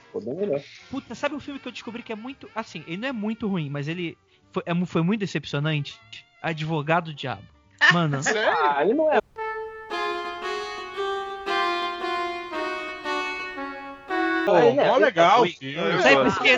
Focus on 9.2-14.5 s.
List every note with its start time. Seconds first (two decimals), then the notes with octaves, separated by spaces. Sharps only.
9.37 A4
9.90 F4 G#4
10.42 F#4 G#4
10.94 G4
11.46 F4 G4
12.00 F4 F#4
12.51 D#4 F#4
13.04 D4 F#4
13.57 C#4
14.09 E4 F#4